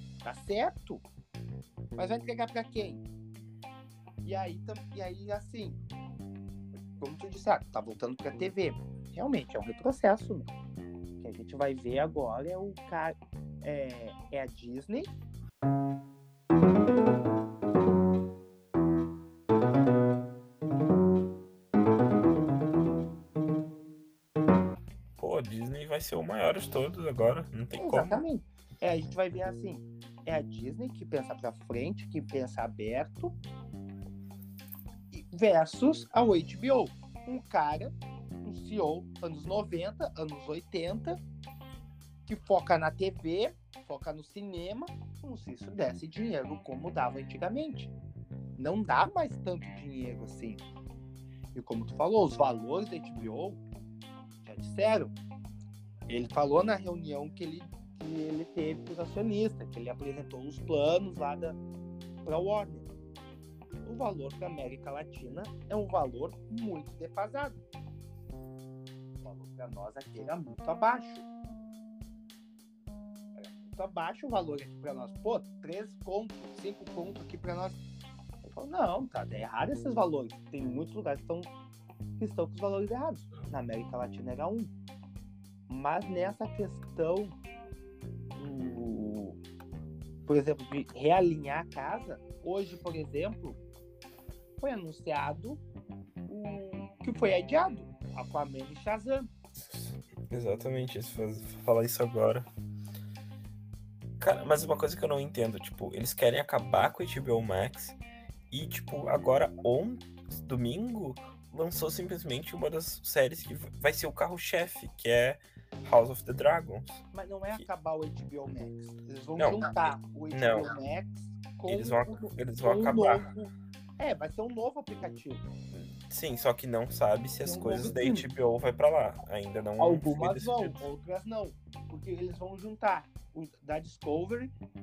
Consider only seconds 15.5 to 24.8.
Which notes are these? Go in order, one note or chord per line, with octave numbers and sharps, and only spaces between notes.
C#3
E2 E3
F#2 F#3
G#2 G#3
B3
A3
B2 B3
A2 A3
G#2 G#3
F#2 F#3
F#2 F#3
E2 E3
A2 A3
B2 B3
C#3 C#4
B2 B3
D#3
C#3
D#3
F#2 F#3
G#2 G#3
A2 A3
B2 B3
G#2 G#3
E2 E3
D#3
C#3
D#3
E2 E3
E2 E3
D#3
D#3
D#3
F#2 F#3